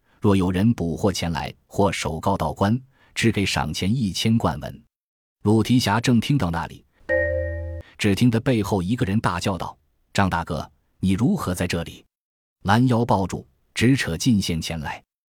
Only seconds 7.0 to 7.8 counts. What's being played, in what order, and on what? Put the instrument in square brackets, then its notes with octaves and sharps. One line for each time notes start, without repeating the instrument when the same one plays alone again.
[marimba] E2 C5 D5 A#6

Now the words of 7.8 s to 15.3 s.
只听得背后一个人大叫道：“张大哥，你如何在这里？”拦腰抱住，直扯进县前来。